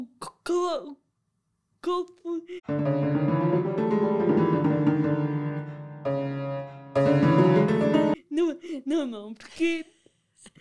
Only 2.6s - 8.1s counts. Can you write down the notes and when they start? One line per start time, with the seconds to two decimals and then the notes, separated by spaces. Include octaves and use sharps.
2.69 D3
2.79 D3
2.85 C#3
3.03 D3
3.15 D#3
3.28 E3
3.41 F3
3.52 F#3
3.65 G3
3.78 A3
3.91 G#3
4.03 G3
4.20 F3
4.29 D#3
4.37 E3
4.53 D3
4.64 D#3
4.70 D3
4.87 D#3
5.04 D3
6.05 C#3
6.95 C#3
7.06 D3
7.23 E3
7.38 F#3
7.56 G#3
7.68 A3
7.81 D4
7.94 D#4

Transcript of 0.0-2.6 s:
co- copo